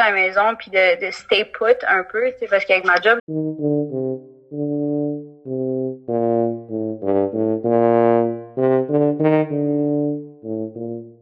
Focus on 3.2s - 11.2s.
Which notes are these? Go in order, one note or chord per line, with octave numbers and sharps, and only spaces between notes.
D#3
D3
C3
D3
C3
A#2
A2
G2
A2
A#2
C3
D3
D#3
D3
A2
A#2